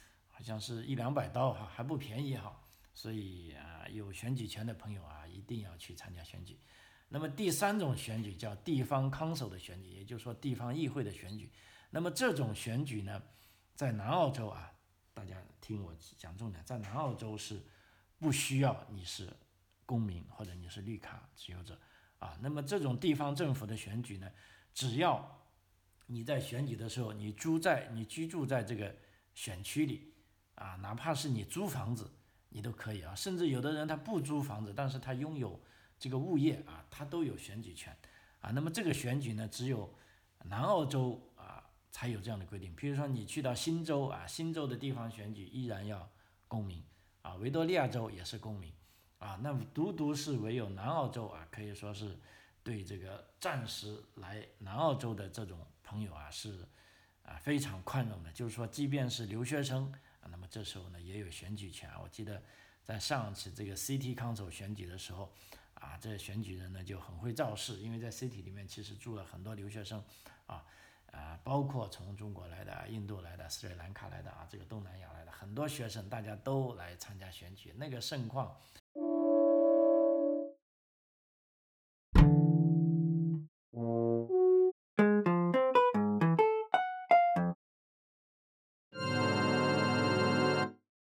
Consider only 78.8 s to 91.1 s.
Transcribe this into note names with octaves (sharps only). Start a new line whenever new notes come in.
D4 E4 C#5
D3 E3
A#2
F#4
G#3
F3
C4
B4
G#2
E3
A4
F#5
F5
F2
G#2 B2 D3 F#3 C5 F6